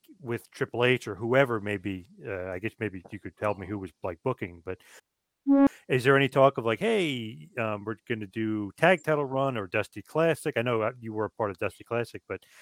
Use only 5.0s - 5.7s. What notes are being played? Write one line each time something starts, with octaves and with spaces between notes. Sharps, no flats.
C#4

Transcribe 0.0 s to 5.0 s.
with Triple H or whoever maybe? Uh, I guess maybe you could tell me who was like booking, but